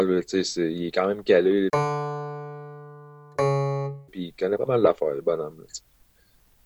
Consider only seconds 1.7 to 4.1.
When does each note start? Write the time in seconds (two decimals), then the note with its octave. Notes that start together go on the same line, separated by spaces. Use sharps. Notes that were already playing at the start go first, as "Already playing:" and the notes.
1.73 D3
3.39 C#3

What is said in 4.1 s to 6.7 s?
Puis il connaît pas mal d'affaires, le bonhomme. là.